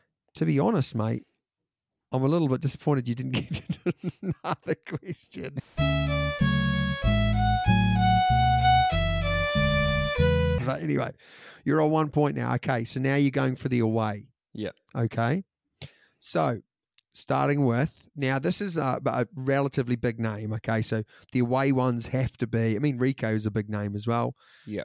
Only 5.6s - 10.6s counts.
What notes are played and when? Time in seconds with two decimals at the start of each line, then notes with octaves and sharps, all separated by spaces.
5.78 D2 D3 A3 C#4 E5
6.09 D5
6.40 D2 C#3 F#3 A3 C#5
7.04 A1 A2 G#3 E5
7.35 F#5
7.66 A1 A2 F#3 A3 G#5
7.98 F#5
8.30 C#2 B2 A3
8.61 F#5
8.92 F#1 F#2 E3 E5
9.24 D5
9.55 E1 D2 D3 G#3
10.17 E2 C#3 E3 G#3 B4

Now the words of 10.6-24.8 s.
But anyway, you're on one point now. Okay, so now you're going for the away. Yeah. Okay, so starting with now this is a, a relatively big name. Okay, so the away ones have to be. I mean, Rieko is a big name as well. Yeah.